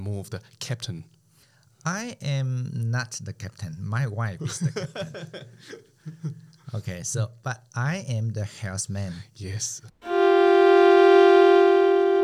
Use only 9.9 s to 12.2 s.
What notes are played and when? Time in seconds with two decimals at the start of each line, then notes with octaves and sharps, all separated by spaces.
10.06 F4 G4